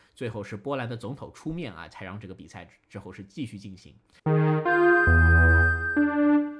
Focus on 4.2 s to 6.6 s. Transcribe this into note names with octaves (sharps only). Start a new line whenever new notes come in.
D#3 G#4
F4 G#4 G6
E2
D4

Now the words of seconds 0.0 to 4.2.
最后是波兰的总统出面啊，才让这个比赛之后是继续进行。